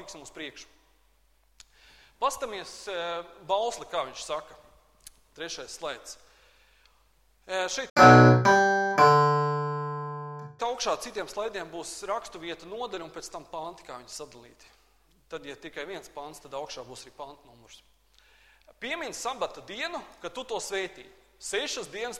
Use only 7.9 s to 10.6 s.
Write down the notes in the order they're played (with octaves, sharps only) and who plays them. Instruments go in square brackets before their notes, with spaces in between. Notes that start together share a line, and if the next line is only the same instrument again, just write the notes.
[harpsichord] B1 F#3 D4
G3
D3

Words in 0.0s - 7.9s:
tiksim uz priekšu. Pastamies e, bausli, kā viņš saka. Trešais slaids. Šeit